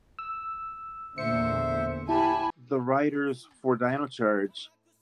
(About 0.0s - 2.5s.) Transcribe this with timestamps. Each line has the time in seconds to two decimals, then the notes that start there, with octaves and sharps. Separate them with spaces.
0.19 E6
1.18 E2 A#2 D3 C5 E5 C#7
2.09 E4 G4 G#5 A5 B5